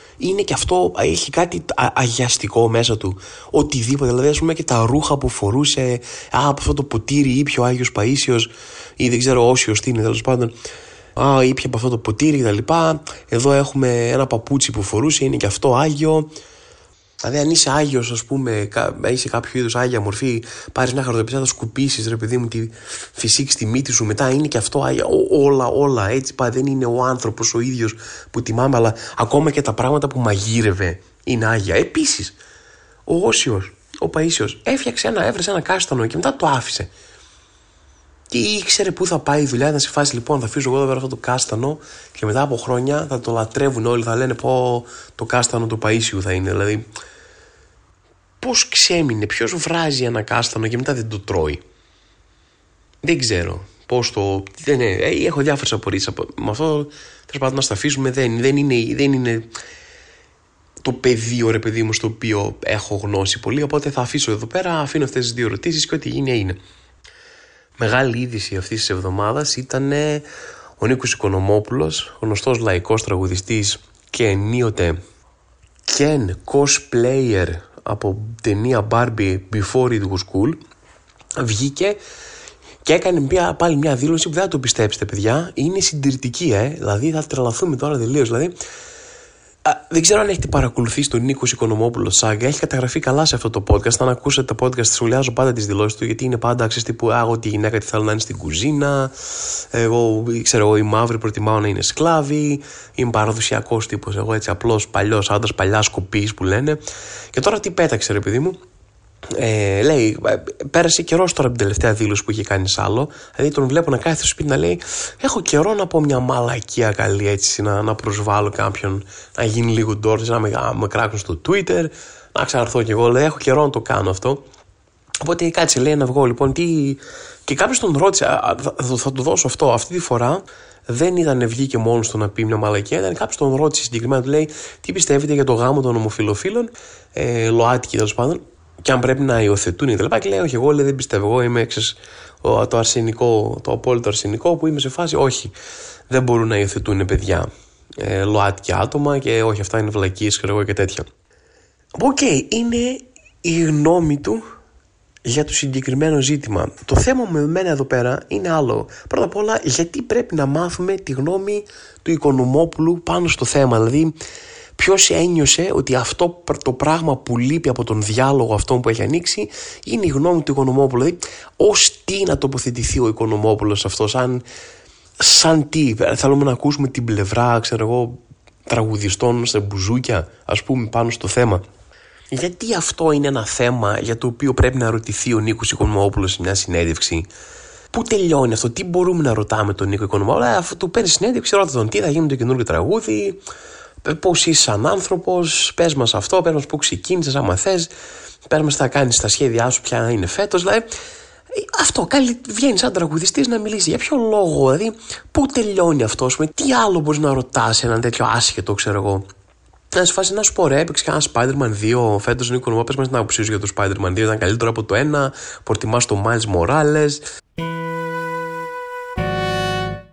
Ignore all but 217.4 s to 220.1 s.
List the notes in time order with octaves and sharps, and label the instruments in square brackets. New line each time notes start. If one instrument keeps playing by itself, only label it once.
[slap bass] E3 [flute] B4
[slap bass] G#1 F3 [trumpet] F#4 [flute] D5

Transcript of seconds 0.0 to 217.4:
είναι και αυτό, έχει κάτι αγιαστικό μέσα του. Οτιδήποτε, δηλαδή ας πούμε και τα ρούχα που φορούσε, α, από αυτό το ποτήρι ήπιο ο Άγιος Παΐσιος ή δεν ξέρω όσιος τι είναι τέλος πάντων. Α, ήπια από αυτό το ποτήρι κτλ. Εδώ έχουμε ένα παπούτσι που φορούσε, είναι και αυτό άγιο. Δηλαδή, αν είσαι άγιος, ας πούμε, είσαι κάποιο είδους άγια μορφή, πάρεις μια χαρτοπιστά, θα σκουπίσεις ρε παιδί μου, τη φυσική στη μύτη σου, μετά είναι και αυτό άγια. όλα, όλα έτσι πάει. Δεν είναι ο άνθρωπος ο ίδιος που τιμάμε, αλλά ακόμα και τα πράγματα που μαγείρευε είναι άγια. Επίσης, ο Όσιος, ο Παίσιος, έφτιαξε ένα, έβρεσε ένα κάστανο και μετά το άφησε. Και ήξερε πού θα πάει η δουλειά, να σε φάσει λοιπόν, θα αφήσω εγώ εδώ αυτό το κάστανο και μετά από χρόνια θα το λατρεύουν όλοι, θα λένε πω το κάστανο του Παΐσιου θα είναι. Δηλαδή, πώς ξέμεινε, ποιος βράζει ένα κάστανο και μετά δεν το τρώει. Δεν ξέρω πώς το. Δεν είναι, ε, έχω διάφορες απορίες. Με αυτό τέλος πάντων να στα αφήσουμε δεν, δεν, είναι, δεν είναι το πεδίο ρε παιδί μου στο οποίο έχω γνώση πολύ. Οπότε θα αφήσω εδώ πέρα, αφήνω αυτές τις δύο ερωτήσεις και ό,τι γίνει είναι. Μεγάλη είδηση αυτής της εβδομάδας ήταν ο Νίκος Οικονομόπουλος, γνωστός λαϊκός τραγουδιστής και ενίοτε Ken cosplayer από ταινία Barbie Before It Was Cool βγήκε και έκανε μια, πάλι μια δήλωση που δεν θα το πιστέψετε παιδιά είναι συντηρητική ε δηλαδή θα τρελαθούμε τώρα τελείως. δηλαδή δεν ξέρω αν έχετε παρακολουθήσει τον Νίκος Οικονομόπουλος Σάγκα. Έχει καταγραφεί καλά σε αυτό το podcast. Αν ακούσετε τα podcast, σχολιάζω πάντα τις δηλώσεις του, γιατί είναι πάντα αξί τύπου Α, ότι η γυναίκα τι θέλω να είναι στην κουζίνα. Εγώ, ξέρω εγώ, οι μαύροι προτιμάω να είναι σκλάβοι. Είμαι παραδοσιακός τύπος. Εγώ έτσι απλός παλιός άντρας, παλιά σκοπή που λένε. Και τώρα τι πέταξε, ρε παιδί μου. Ε, λέει, ε, πέρασε καιρός τώρα από την τελευταία δήλωση που είχε κάνει σ' άλλο. Δηλαδή τον βλέπω να κάθεται στο σπίτι να λέει: Έχω καιρό να πω μια μαλακία καλή έτσι, να, να προσβάλλω κάποιον, να γίνει λίγο ντόρση, να με, με κράξουν στο Twitter, να ξαναρθώ κι εγώ. Λέει: Έχω καιρό να το κάνω αυτό. Οπότε κάτσε, λέει να βγω λοιπόν. Τι... Και κάποιος τον ρώτησε: θα, θα του δώσω αυτό. Αυτή τη φορά δεν ήταν βγήκε μόνος του να πει μια μαλακία, ήταν κάποιος τον ρώτησε συγκεκριμένα, του λέει: Τι πιστεύετε για το γάμο των ομοφυλοφίλων, ε, ΛΟΑΤΚΙ τέλος πάντων. Και αν πρέπει να υιοθετούν κτλ. Και, και λέει, Όχι, εγώ λέει, δεν πιστεύω. Εγώ είμαι ξέρεις, το αρσενικό, το απόλυτο αρσενικό που είμαι σε φάση. Όχι, δεν μπορούν να υιοθετούν παιδιά. Ε, ΛΟΑΤΚΙ άτομα και όχι, αυτά είναι βλακίες, ξέρω και τέτοια. OK, okay, είναι η γνώμη του για το συγκεκριμένο ζήτημα. Το θέμα με εμένα εδώ πέρα είναι άλλο. Πρώτα απ' όλα, γιατί πρέπει να μάθουμε τη γνώμη του Οικονομόπουλου πάνω στο θέμα. Δηλαδή, ποιος ένιωσε ότι αυτό το πράγμα που λείπει από τον διάλογο αυτό που έχει ανοίξει είναι η γνώμη του Οικονομόπουλου. Δηλαδή, ως τι να τοποθετηθεί ο Οικονομόπουλος αυτός, σαν, σαν τι. Θέλουμε να ακούσουμε την πλευρά, ξέρω εγώ, τραγουδιστών σε μπουζούκια, ας πούμε, πάνω στο θέμα. Γιατί αυτό είναι ένα θέμα για το οποίο πρέπει να ρωτηθεί ο Νίκος Οικονομόπουλος σε μια συνέντευξη; Πού τελειώνει αυτό, τι μπορούμε να ρωτάμε τον Νίκο Οικονομόπουλο; Αφού του παίρνει συνέντευξη, ρώτα τον τι θα γίνει το καινούργιο τραγούδι, πώ είσαι σαν άνθρωπος, πες μας αυτό, πες μας πού ξεκίνησες, άμα θες, πες μας τι θα κάνεις στα σχέδιά σου, ποια είναι φέτος. Δηλαδή, αυτό, καλή, βγαίνει σαν τραγουδιστής να μιλήσει. Για ποιο λόγο, δηλαδή, πού τελειώνει αυτό, πούμε, τι άλλο μπορείς να ρωτάς έναν τέτοιο άσχετο, ξέρω εγώ. Να σε φάση να σου πω ρε, έπαιξε και ένα Spider-Man 2 φέτος Νίκο Νομό. Πες μας την άποψή για το Spider-Man 2. Ήταν καλύτερο από το 1. Προτιμάς το Miles Morales.